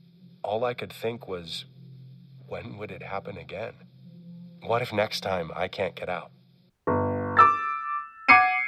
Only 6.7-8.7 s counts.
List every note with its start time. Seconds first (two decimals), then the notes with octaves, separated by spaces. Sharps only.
6.87 G1
7.37 D6 E6 A6
8.29 F#5 D6 G#6 C7 C#7 D#7